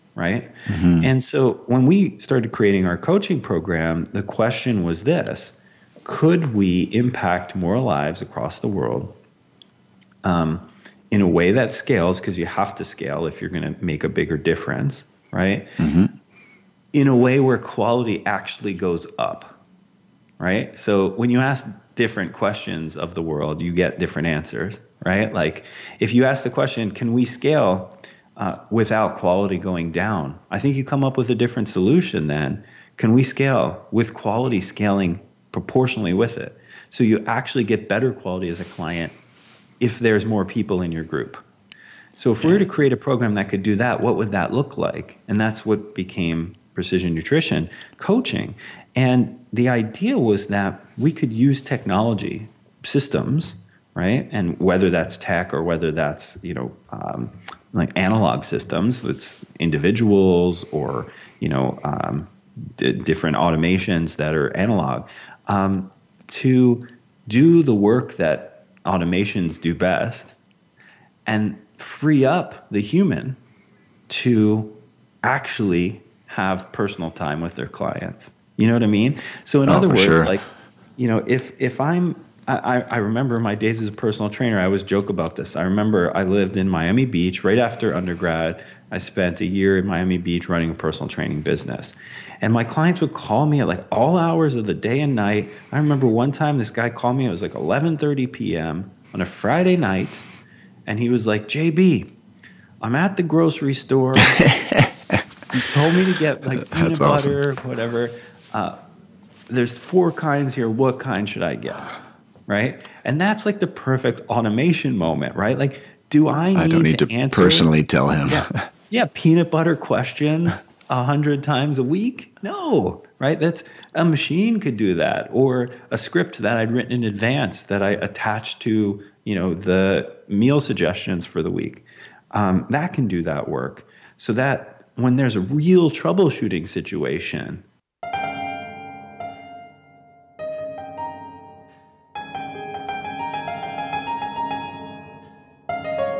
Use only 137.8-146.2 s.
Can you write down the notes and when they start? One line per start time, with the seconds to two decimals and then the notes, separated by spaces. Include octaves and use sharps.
138.03 F5
138.13 G5
138.23 F5
139.20 F5
140.39 D#5
140.58 D#5
140.78 G5
140.97 A#5
142.15 G#5
142.35 G5
142.55 G#4
142.74 G5
142.89 G5
143.04 G#5
143.19 A#5
143.34 G#5
143.48 F5
143.63 G5
143.78 G#5
143.93 G#5
144.07 A#5
144.22 G#5
144.36 A#5
144.51 G#5
145.69 F5
145.84 D#5
145.98 C#5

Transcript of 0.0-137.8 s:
right? And so when we started creating our coaching program, the question was this: Could we impact more lives across the world? Um, in a way that scales, because you have to scale if you're going to make a bigger difference, right? In a way where quality actually goes up, right? So when you ask different questions of the world, you get different answers, right? Like if you ask the question, can we scale uh, without quality going down? I think you come up with a different solution then. Can we scale with quality scaling proportionally with it? So you actually get better quality as a client if there's more people in your group. So if we were to create a program that could do that, what would that look like? And that's what became precision nutrition coaching. And the idea was that we could use technology systems, right? And whether that's tech or whether that's you know um, like analog systems, that's individuals or you know um, d- different automations that are analog, um, to do the work that automations do best and free up the human to actually have personal time with their clients. You know what I mean? So in oh, other words, sure. like, you know, if if I'm I, I remember my days as a personal trainer. I always joke about this. I remember I lived in Miami Beach right after undergrad. I spent a year in Miami Beach running a personal training business. And my clients would call me at like all hours of the day and night. I remember one time this guy called me, it was like 11:30 p.m. on a Friday night, and he was like, "JB, I'm at the grocery store. he told me to get like peanut butter, awesome. whatever. Uh, there's four kinds here. What kind should I get?" Right? And that's like the perfect automation moment, right? Like, do I need, I don't need to, to personally tell him. yeah, yeah, peanut butter questions a hundred times a week? No, right? That's a machine could do that, or a script that I'd written in advance that I attached to you know the meal suggestions for the week. Um, that can do that work, so that when there's a real troubleshooting situation,